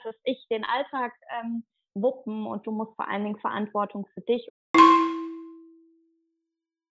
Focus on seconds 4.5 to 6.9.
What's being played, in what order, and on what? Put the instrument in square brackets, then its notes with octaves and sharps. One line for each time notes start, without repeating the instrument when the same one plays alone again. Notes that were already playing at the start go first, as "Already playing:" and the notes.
[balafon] E4 C6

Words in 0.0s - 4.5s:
weiß ich, den Alltag ähm, wuppen und du musst vor allen Dingen Verantwortung für dich